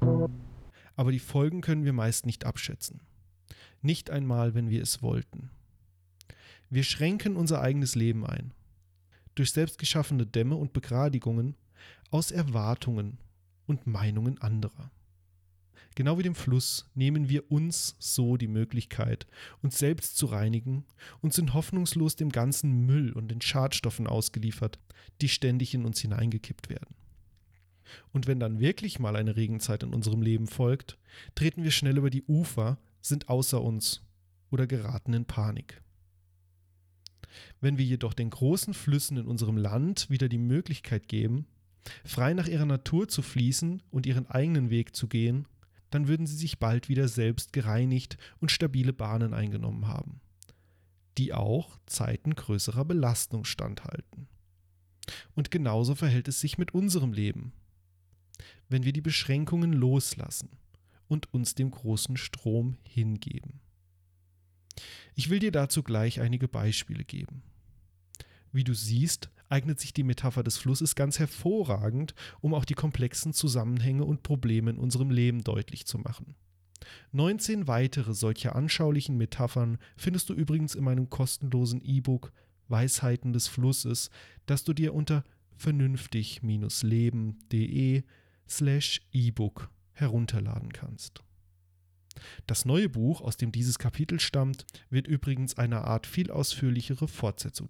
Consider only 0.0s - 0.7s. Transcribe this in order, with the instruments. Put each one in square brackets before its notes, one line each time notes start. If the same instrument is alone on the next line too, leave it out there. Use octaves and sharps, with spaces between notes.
[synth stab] B2 [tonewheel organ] E3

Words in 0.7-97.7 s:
aber die Folgen können wir meist nicht abschätzen. Nicht einmal, wenn wir es wollten. Wir schränken unser eigenes Leben ein. Durch selbstgeschaffene Dämme und Begradigungen, aus Erwartungen und Meinungen anderer. Genau wie dem Fluss nehmen wir uns so die Möglichkeit, uns selbst zu reinigen und sind hoffnungslos dem ganzen Müll und den Schadstoffen ausgeliefert, die ständig in uns hineingekippt werden. Und wenn dann wirklich mal eine Regenzeit in unserem Leben folgt, treten wir schnell über die Ufer, sind außer uns oder geraten in Panik. Wenn wir jedoch den großen Flüssen in unserem Land wieder die Möglichkeit geben, frei nach ihrer Natur zu fließen und ihren eigenen Weg zu gehen, dann würden sie sich bald wieder selbst gereinigt und stabile Bahnen eingenommen haben, die auch Zeiten größerer Belastung standhalten. Und genauso verhält es sich mit unserem Leben. Wenn wir die Beschränkungen loslassen und uns dem großen Strom hingeben. Ich will dir dazu gleich einige Beispiele geben. Wie du siehst, eignet sich die Metapher des Flusses ganz hervorragend, um auch die komplexen Zusammenhänge und Probleme in unserem Leben deutlich zu machen. 19 weitere solcher anschaulichen Metaphern findest du übrigens in meinem kostenlosen E-Book Weisheiten des Flusses, das du dir unter vernünftig-leben.de slash E-Book herunterladen kannst. Das neue Buch, aus dem dieses Kapitel stammt, wird übrigens eine Art viel ausführlichere Fortsetzung